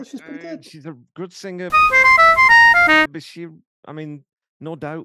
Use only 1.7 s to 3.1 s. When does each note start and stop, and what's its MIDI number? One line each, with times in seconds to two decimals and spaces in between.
1.73 1.87 87
1.92 2.04 72
2.04 2.16 84
2.18 2.31 76
2.37 2.46 84
2.49 2.72 82
2.74 2.84 77
2.88 3.02 63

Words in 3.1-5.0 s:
but she, I mean, no doubt